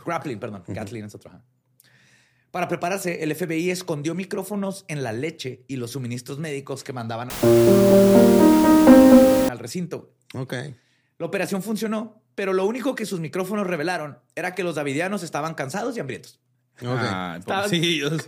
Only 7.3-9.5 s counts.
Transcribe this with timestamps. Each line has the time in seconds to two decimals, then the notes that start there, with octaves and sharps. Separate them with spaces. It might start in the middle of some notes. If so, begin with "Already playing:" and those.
7.43 A#2
7.67 G3
7.90 G3
8.15 A#3
8.39 D#4
8.64 D#4
8.87 C4
9.12 C4